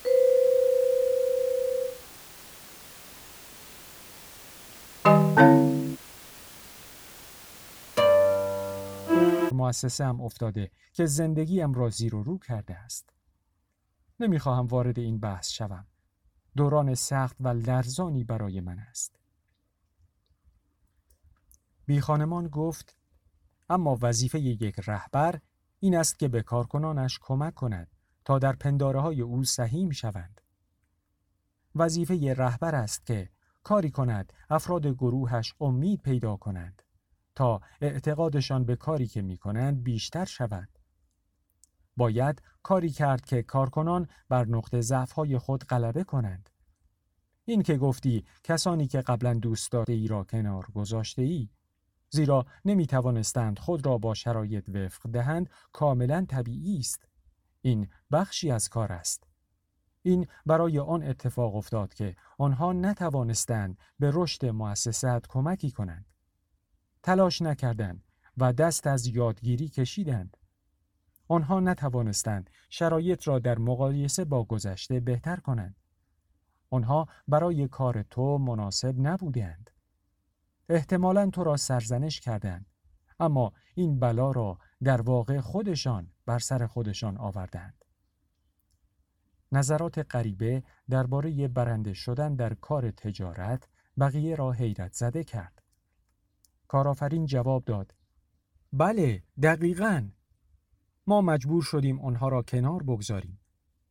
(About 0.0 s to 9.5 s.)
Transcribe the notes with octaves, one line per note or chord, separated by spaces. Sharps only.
B4 C5
D#3 G3 G4 D#5 G#5
D3 C4 E4 C#5 F5
G2 D5
F3 E4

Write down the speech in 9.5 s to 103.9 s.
مؤسسه هم افتاده که زندگیم را زیر و رو کرده است. نمی‌خواهم وارد این بحث شوم. دوران سخت و لرزانی برای من است. بی خانمان گفت اما وظیفه یک رهبر این است که به کارکنانش کمک کند تا در پنداره های او سهیم شوند. وظیفه رهبر است که کاری کند افراد گروهش امید پیدا کنند. تا اعتقادشان به کاری که می کنند بیشتر شود. باید کاری کرد که کارکنان بر نقطه ضعف‌های خود غلبه کنند. این که گفتی کسانی که قبلا دوست ای را کنار گذاشته ای زیرا نمی توانستند خود را با شرایط وفق دهند کاملا طبیعی است. این بخشی از کار است. این برای آن اتفاق افتاد که آنها نتوانستند به رشد مؤسسات کمکی کنند. تلاش نکردند و دست از یادگیری کشیدند. آنها نتوانستند شرایط را در مقایسه با گذشته بهتر کنند. آنها برای کار تو مناسب نبودند. احتمالا تو را سرزنش کردند. اما این بلا را در واقع خودشان بر سر خودشان آوردند. نظرات غریبه درباره برنده شدن در کار تجارت بقیه را حیرت زده کرد. کارآفرین جواب داد: بله، دقیقا. ما مجبور شدیم آنها را کنار بگذاریم.